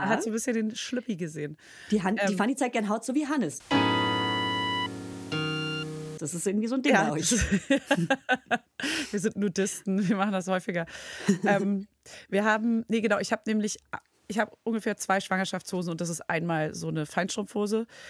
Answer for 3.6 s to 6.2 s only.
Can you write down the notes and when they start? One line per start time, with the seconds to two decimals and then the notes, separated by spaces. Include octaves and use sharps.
3.71 F#2 A2 B3 C#4 D#4 F#4 B5
5.32 D#3 F6